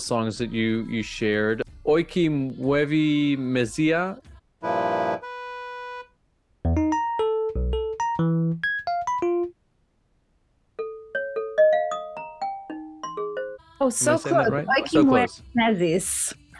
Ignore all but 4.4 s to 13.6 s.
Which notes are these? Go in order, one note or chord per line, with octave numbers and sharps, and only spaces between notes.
G2 A#2 F3 E4 B4
B4
E2
D#4
A#5
A4
B1
A4
A#5
E3
G#6
F5
B5
F4
A4
C#5
A4
D#5
F5
D#6
A#5
G5
D#4
C6
G#4
C5